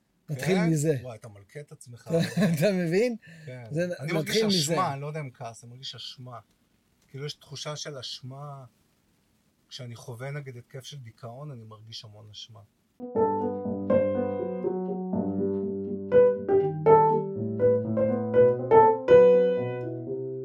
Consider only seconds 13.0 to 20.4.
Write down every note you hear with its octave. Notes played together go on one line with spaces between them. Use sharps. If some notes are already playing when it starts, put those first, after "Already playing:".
Already playing: B3
G2 A4
B3
G2
G2 C5
B3
F#3
F#3
F#3
G2
G3
G2
G3
G3 B4
G2
G4
D#3
G3 A4
G3
A2
A2 B4
A2
C5
B3
B2 B4
C4
A4
C4
F#3 B4
C4
B2
E4
C3